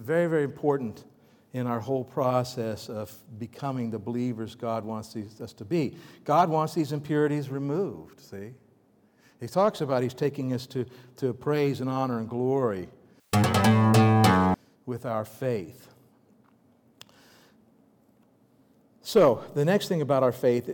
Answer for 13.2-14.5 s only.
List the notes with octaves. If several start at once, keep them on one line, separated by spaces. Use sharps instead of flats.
G#2
F#2
G2
A2
A2
F#2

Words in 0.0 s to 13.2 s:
very, very important in our whole process of becoming the believers God wants these, us to be. God wants these impurities removed, see? He talks about He's taking us to, to praise and honor and glory